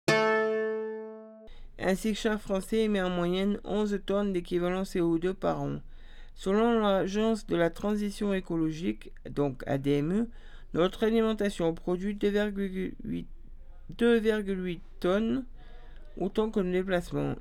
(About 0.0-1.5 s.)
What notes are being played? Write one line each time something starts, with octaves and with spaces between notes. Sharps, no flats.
A3 A4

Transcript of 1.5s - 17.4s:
Ainsi que chaque Français émet en moyenne 11 tonnes d'équivalent CO2 par an. Selon l'Agence de la transition écologique, donc ADME, notre alimentation produit 2,8 2,8 tonnes, autant que nos déplacements.